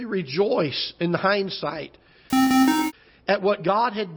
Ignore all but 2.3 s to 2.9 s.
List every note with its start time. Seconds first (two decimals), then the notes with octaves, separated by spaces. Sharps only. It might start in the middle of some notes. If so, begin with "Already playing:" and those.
2.33 C4
2.50 C4
2.68 D#4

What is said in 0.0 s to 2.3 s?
rejoice in hindsight